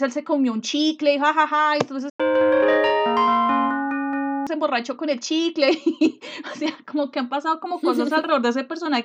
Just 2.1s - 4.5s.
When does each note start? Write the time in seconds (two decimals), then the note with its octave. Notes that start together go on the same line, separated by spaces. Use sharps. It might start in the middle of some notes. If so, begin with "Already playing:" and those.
2.19 D#4 C5
2.35 C5
2.41 D#4
2.52 C#5
2.62 G#4
2.68 D#5
2.84 G#4 A#5
3.06 A#3
3.17 C6
3.28 A#3
3.49 C#4
3.71 C#4
3.91 C#4
4.13 C#4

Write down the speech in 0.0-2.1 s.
él se comió un chicle, y jajaja, y entonces